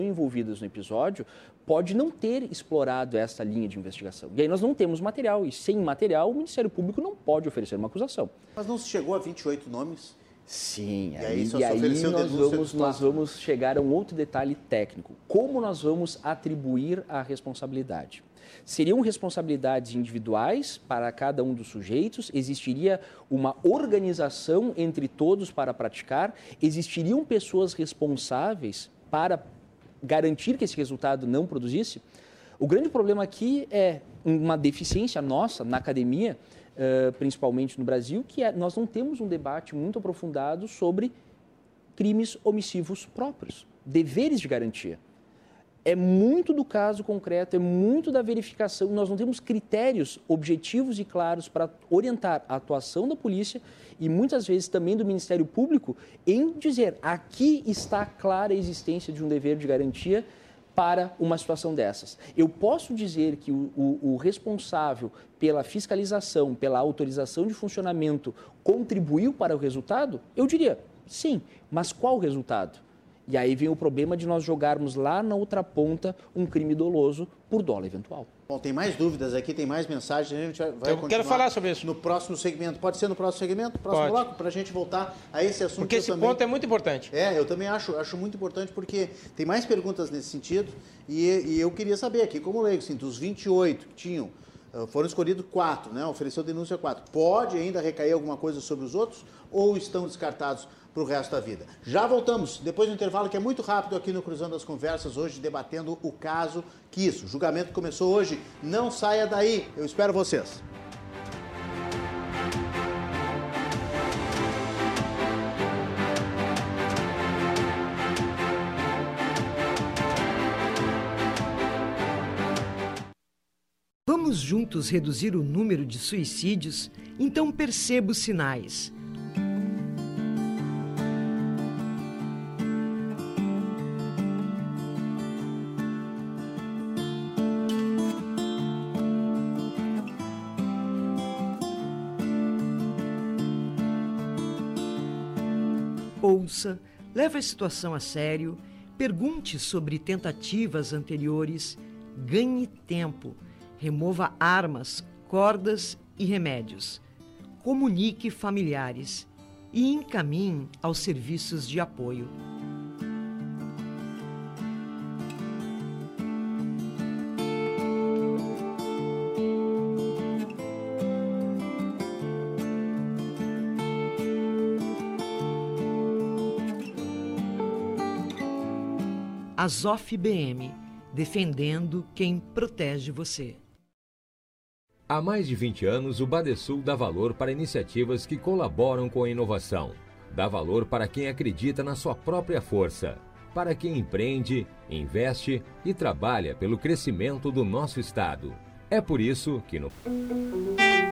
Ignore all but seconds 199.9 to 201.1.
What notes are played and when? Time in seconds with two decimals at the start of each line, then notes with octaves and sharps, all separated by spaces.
200.05 B3
200.30 B3
200.52 F#3
200.66 G3
200.78 A3 G4
200.92 F#3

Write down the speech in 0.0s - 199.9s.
envolvidas no episódio, pode não ter explorado essa linha de investigação. E aí nós não temos material, e sem material, o Ministério Público não pode oferecer uma acusação. Mas não se chegou a 28 nomes? Sim, e aí, e aí nós, vamos, nós vamos chegar a um outro detalhe técnico. Como nós vamos atribuir a responsabilidade? Seriam responsabilidades individuais para cada um dos sujeitos? Existiria uma organização entre todos para praticar? Existiriam pessoas responsáveis para garantir que esse resultado não produzisse? O grande problema aqui é uma deficiência nossa na academia principalmente no Brasil, que é, nós não temos um debate muito aprofundado sobre crimes omissivos próprios, deveres de garantia. É muito do caso concreto, é muito da verificação. Nós não temos critérios objetivos e claros para orientar a atuação da polícia e muitas vezes também do Ministério Público em dizer aqui está clara a existência de um dever de garantia para uma situação dessas. Eu posso dizer que o, o, o, responsável pela fiscalização, pela autorização de funcionamento contribuiu para o resultado? Eu diria sim, mas qual o resultado? E aí vem o problema de nós jogarmos lá na outra ponta um crime doloso por dólar eventual. Bom, tem mais dúvidas aqui, tem mais mensagens, a gente vai, Eu quero falar sobre isso. no próximo segmento. Pode ser no próximo segmento, próximo Pode. bloco, para a gente voltar a esse assunto. Porque eu esse também... ponto é muito importante. É, eu também acho, acho muito importante porque tem mais perguntas nesse sentido e, e eu queria saber aqui, como leigo, assim, dos 28 que tinham, ah, foram escolhidos quatro, né? Ofereceu denúncia quatro. Pode ainda recair alguma coisa sobre os outros ou estão descartados para o resto da vida? Já voltamos, depois do intervalo que é muito rápido aqui no Cruzando as Conversas, hoje debatendo o caso Kiss. O julgamento começou hoje, não saia daí, eu espero vocês. Vamos juntos reduzir o número de suicídios? Então perceba os sinais. Ouça, leve a situação a sério, pergunte sobre tentativas anteriores, ganhe tempo, remova armas, cordas e remédios, comunique familiares e encaminhe aos serviços de apoio. Azof BM, defendendo quem protege você. Há mais de 20 anos, o Badesul dá valor para iniciativas que colaboram com a inovação. Dá valor para quem acredita na sua própria força, para quem empreende, investe e trabalha pelo crescimento do nosso estado. É por isso que no